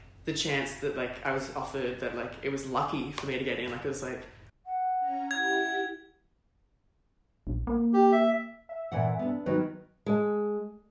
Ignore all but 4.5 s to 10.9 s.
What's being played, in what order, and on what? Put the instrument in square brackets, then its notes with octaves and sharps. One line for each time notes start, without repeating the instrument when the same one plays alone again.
[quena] F#5
[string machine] C#4 A#5
[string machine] E4 G4 [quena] F#5 [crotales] G#6
[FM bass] A#1
A#3
[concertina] G4
E5
[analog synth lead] E5
[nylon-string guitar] A#2 E3 F#5
B3 D4
[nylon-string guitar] D#3 F#3 [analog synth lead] B4
[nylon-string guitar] G#3